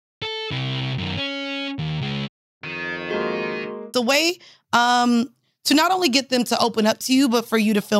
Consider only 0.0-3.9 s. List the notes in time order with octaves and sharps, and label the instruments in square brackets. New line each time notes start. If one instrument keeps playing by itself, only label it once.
[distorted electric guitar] A4
C3 E4
F#2 D#3
C#4
D#2
C#2 G#3
[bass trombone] F2 [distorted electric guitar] D#3
[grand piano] G#3 A#3 [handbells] F#4 C6